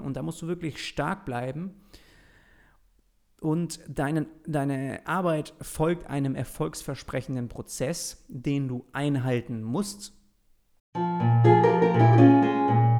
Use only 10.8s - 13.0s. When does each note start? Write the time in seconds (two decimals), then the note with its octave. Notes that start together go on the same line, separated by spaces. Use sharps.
10.95 F3
11.20 A#2
11.44 F3 F4 G#4
11.63 G4 A#4
11.69 F3
11.82 G4 A#4
11.94 A#2
11.99 E4 G4
12.13 G4
12.18 G#3 C#4 F4
12.42 G#3
12.68 A#2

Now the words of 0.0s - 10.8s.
Und da musst du wirklich stark bleiben. Und deine, deine Arbeit folgt einem erfolgsversprechenden Prozess, den du einhalten musst.